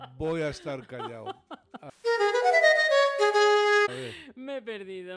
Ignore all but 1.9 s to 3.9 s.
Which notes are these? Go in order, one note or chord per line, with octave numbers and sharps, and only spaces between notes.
A#4
G#4
B4
F#5
E5
D#5
D#5
C#5
G#4
G#4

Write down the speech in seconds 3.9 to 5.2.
Me he perdido.